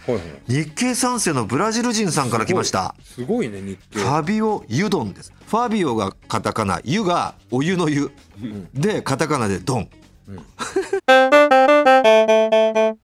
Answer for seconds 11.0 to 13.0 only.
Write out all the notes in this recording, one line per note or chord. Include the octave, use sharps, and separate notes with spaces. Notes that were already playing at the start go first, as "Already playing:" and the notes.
C4
D4
C4
D4
C4
A3
A3
A3
A3